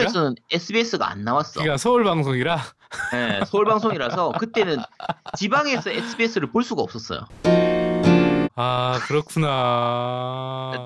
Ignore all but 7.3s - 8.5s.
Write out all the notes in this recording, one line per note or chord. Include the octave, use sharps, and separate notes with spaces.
F3 A#3 D#4 F#4
C#3 F3 A#3 D4 F#4